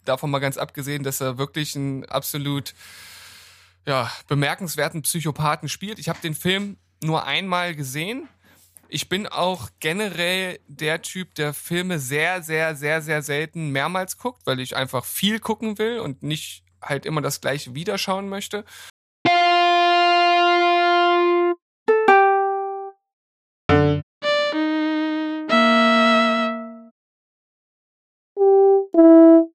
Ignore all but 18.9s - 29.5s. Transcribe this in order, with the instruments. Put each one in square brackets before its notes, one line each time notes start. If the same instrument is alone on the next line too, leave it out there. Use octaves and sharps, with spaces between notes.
[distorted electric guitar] F4 F5
[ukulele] A4
G4
[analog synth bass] F#2 [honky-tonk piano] D3
[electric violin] D5
D#4
A#3 E5
[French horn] G4
E4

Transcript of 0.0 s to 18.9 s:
Davon mal ganz abgesehen, dass er wirklich einen absolut ja, bemerkenswerten Psychopathen spielt. Ich habe den Film nur einmal gesehen. Ich bin auch generell der Typ, der Filme sehr, sehr, sehr, sehr selten mehrmals guckt, weil ich einfach viel gucken will und nicht halt immer das gleiche wiederschauen möchte.